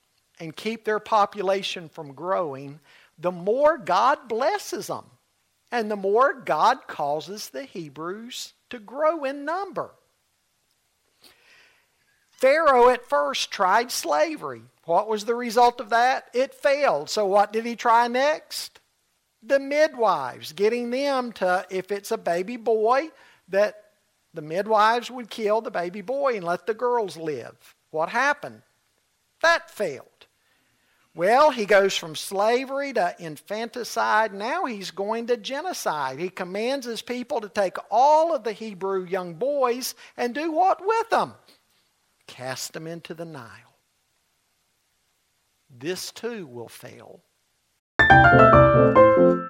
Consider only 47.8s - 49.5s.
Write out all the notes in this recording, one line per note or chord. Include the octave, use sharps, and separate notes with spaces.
A6
C2 G5 G6
F5 F6
B2 A3 C4
E5 E6
C2 D5 D6
B2 A3 C4
A2 C5 C6
F3 A3 C4